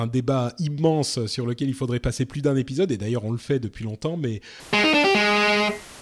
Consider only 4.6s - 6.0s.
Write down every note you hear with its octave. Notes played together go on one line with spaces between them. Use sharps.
G#3
D#4
D4
G4
G#3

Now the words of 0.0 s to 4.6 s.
débat immense sur lequel il faudrait passer plus d'un épisode et d'ailleurs on le fait depuis longtemps mais